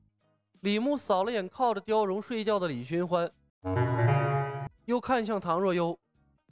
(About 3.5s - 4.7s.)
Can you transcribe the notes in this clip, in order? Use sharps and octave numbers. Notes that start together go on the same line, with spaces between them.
F#2
B2
B2
A#2
C#3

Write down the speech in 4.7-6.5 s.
又看向唐若幽